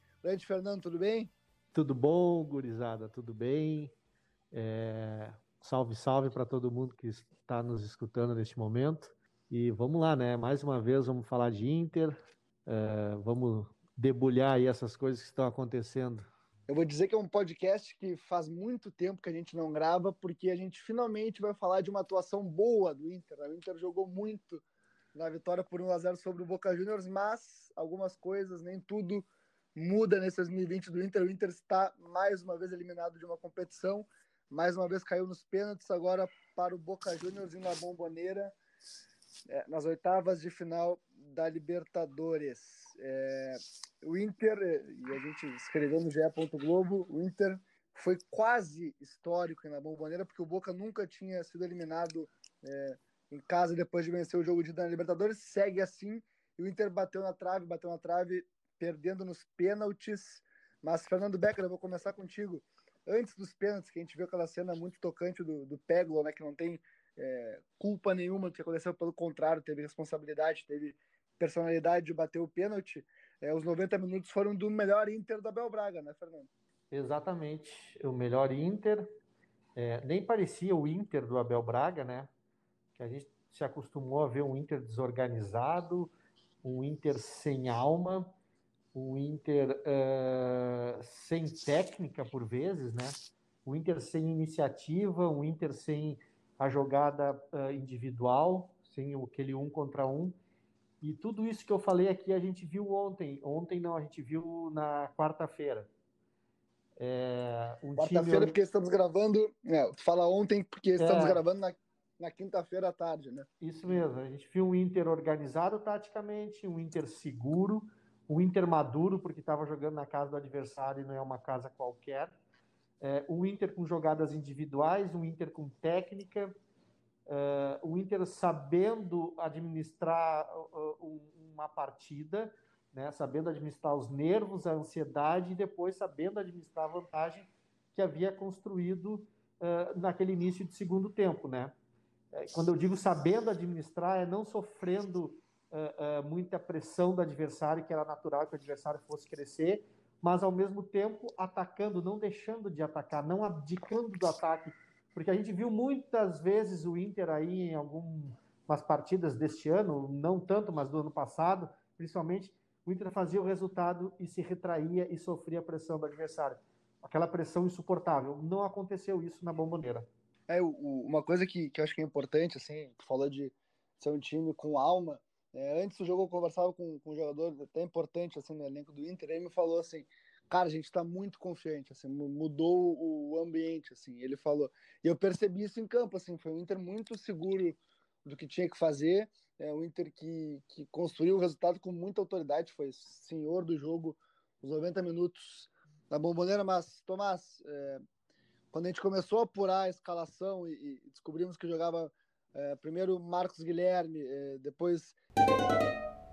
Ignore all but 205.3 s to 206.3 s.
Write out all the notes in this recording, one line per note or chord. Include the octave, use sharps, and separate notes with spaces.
G5
C5
F#5
E5
D#5